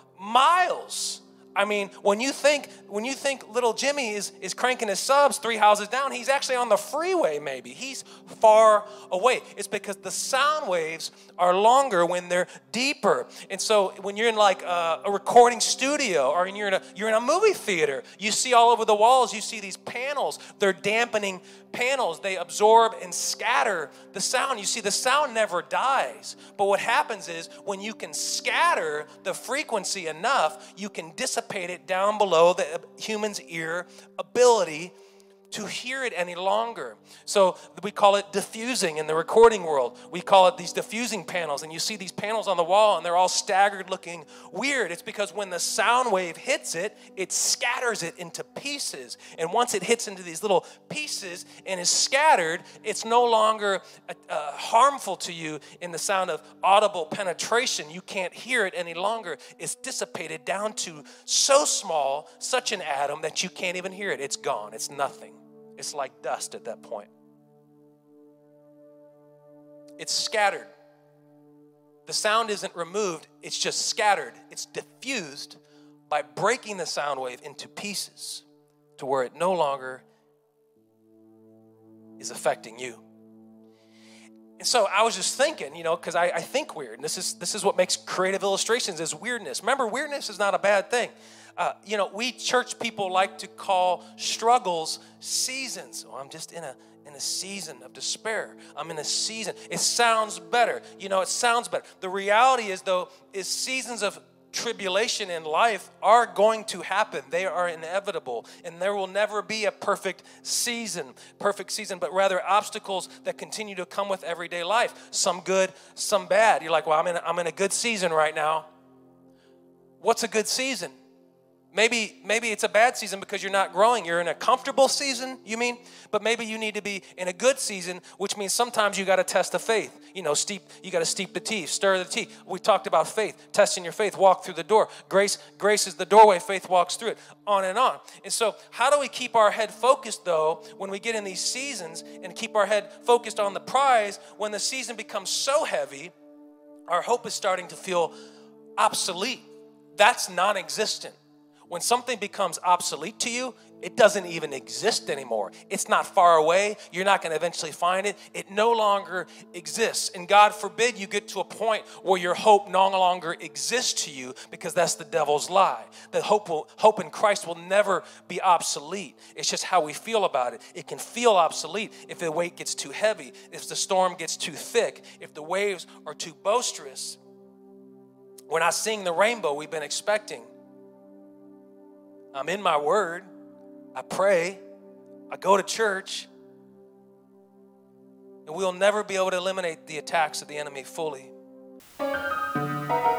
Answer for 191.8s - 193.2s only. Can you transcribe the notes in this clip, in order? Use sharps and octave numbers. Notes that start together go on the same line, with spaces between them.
C#4 C#5 D5
F6 G6
D#6
D3
B4 E5 F#5 A#5
A#4 F#5 A#5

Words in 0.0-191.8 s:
miles. I mean, when you think when you think little Jimmy is, is cranking his subs three houses down, he's actually on the freeway, maybe. He's far away. It's because the sound waves are longer when they're deeper. And so when you're in like a, a recording studio or you're in a you're in a movie theater, you see all over the walls, you see these panels. They're dampening panels. They absorb and scatter the sound. You see, the sound never dies. But what happens is when you can scatter the frequency enough, you can dissipate it down below the uh, human's ear ability to hear it any longer. So we call it diffusing in the recording world. We call it these diffusing panels. And you see these panels on the wall and they're all staggered looking weird. It's because when the sound wave hits it, it scatters it into pieces. And once it hits into these little pieces and is scattered, it's no longer uh, uh harmful to you in the sound of audible penetration. You can't hear it any longer. It's dissipated down to so small, such an atom that you can't even hear it. It's gone, it's nothing. It's like dust at that point. It's scattered. The sound isn't removed, it's just scattered. It's diffused by breaking the sound wave into pieces to where it no longer is affecting you. And so I was just thinking, you know, because I, I, think weird, and this is this is what makes creative illustrations is weirdness. Remember, weirdness is not a bad thing. Uh, you know, we church people like to call struggles seasons. Oh, I'm just in a in a season of despair. I'm in a season. It sounds better. You know, it sounds better. The reality is though, is seasons of tribulation in life are going to happen. They are inevitable. And there will never be a perfect season, perfect season, but rather obstacles that continue to come with everyday life. Some good, some bad. You're like, well, I'm in, I'm in a good season right now. What's a good season? Maybe, maybe it's a bad season because you're not growing. You're in a comfortable season, you mean? But maybe you need to be in a good season, which means sometimes you got to test the faith. You know, steep, you got to steep the tea, stir the tea. We talked about faith, testing your faith, walk through the door. Grace, grace is the doorway, faith walks through it, on and on. And so, how do we keep our head focused though when we get in these seasons and keep our head focused on the prize when the season becomes so heavy, our hope is starting to feel obsolete? That's non existent. When something becomes obsolete to you, it doesn't even exist anymore. It's not far away. You're not going to eventually find it. It no longer exists. And God forbid you get to a point where your hope no longer exists to you because that's the devil's lie. That hope will, hope in Christ will never be obsolete. It's just how we feel about it. It can feel obsolete if the weight gets too heavy, if the storm gets too thick, if the waves are too boisterous. We're not seeing the rainbow we've been expecting. I'm in my word. I pray. I go to church. And we'll never be able to eliminate the attacks of the enemy fully.